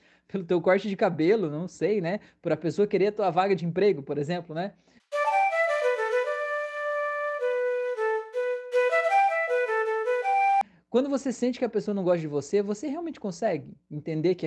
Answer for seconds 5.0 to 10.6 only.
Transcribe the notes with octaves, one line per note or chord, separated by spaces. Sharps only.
D5
A5
G5
E5
D5
B4
A4
B4
D5
B4
A4
B4
B4
E5
E5
G5
E5
B4
A4
A4
B4
G5